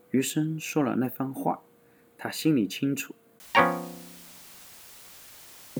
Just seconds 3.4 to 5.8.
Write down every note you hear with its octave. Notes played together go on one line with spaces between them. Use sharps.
F3 B3 C#4 C#5 G5 A#5